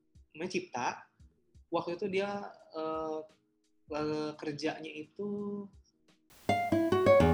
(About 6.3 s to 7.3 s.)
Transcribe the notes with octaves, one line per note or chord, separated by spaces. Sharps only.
F5
E4
F#4
C#5
E2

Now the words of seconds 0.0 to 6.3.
namanya Cipta. Waktu itu dia uh, kerjanya itu